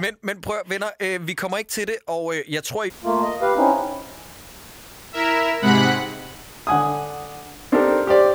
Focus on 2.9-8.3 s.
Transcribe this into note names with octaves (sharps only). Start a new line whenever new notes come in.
A3 A#3 F4
D#5
G4 B4 F5
C4 C#4 D#4 E4
E4 A#4 E5
G#2 C3 G#3 F#5 B5 F#6
D3 F#5 G#5 D#6
C4 D4 D#4 G4 A4 A#4
G4 C5 D5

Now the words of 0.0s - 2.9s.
Men, men prøv, venner, øh, vi kommer ikke til det, og øh, jeg tror i